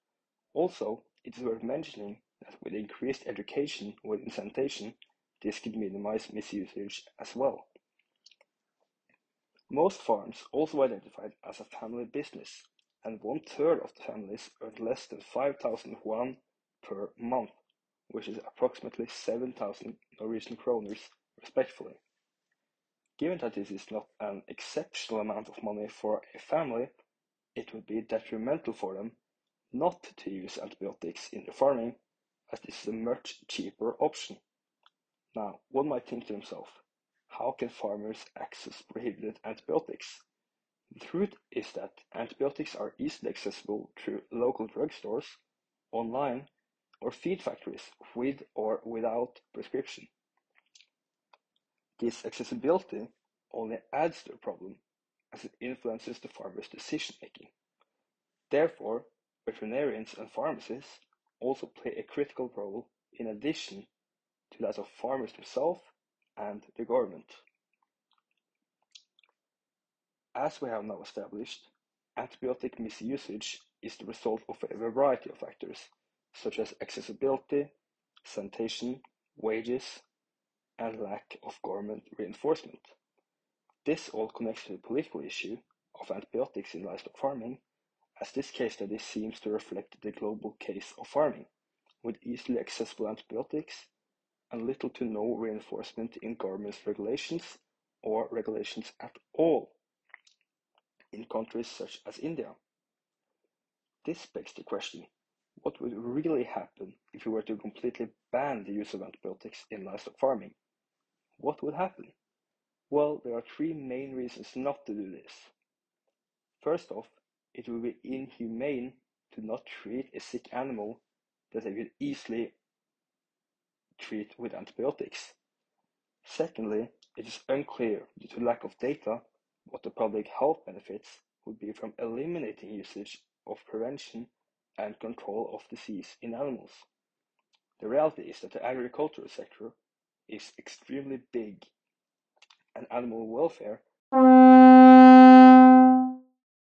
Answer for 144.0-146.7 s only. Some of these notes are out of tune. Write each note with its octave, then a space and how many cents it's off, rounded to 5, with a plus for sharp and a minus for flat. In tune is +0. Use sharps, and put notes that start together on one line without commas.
C4 -30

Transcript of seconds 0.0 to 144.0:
Also, it is worth mentioning that with increased education within sanitation, this could minimize misusage as well. Most farms also identified as a family business, and one third of the families earned less than 5,000 yuan per month, which is approximately 7,000 Norwegian kroners, respectively. Given that this is not an exceptional amount of money for a family, it would be detrimental for them not to use antibiotics in their farming, as this is a much cheaper option. Now, one might think to himself, how can farmers access prohibited antibiotics? The truth is that antibiotics are easily accessible through local drugstores, online, or feed factories with or without prescription. This accessibility only adds to the problem as it influences the farmer's decision-making. Therefore, veterinarians and pharmacists also play a critical role in addition to that of farmers themselves and the government. As we have now established, antibiotic misusage is the result of a variety of factors, such as accessibility, sanitation, wages, and lack of government reinforcement. This all connects to the political issue of antibiotics in livestock farming, as this case study seems to reflect the global case of farming, with easily accessible antibiotics and little to no reinforcement in government's regulations or regulations at all in countries such as India. This begs the question, what would really happen if we were to completely ban the use of antibiotics in livestock farming? What would happen? Well, there are three main reasons not to do this. First off, it would be inhumane to not treat a sick animal that they could easily treat with antibiotics. Secondly, it is unclear due to lack of data what the public health benefits would be from eliminating usage of prevention and control of disease in animals. The reality is that the agricultural sector is extremely big and animal welfare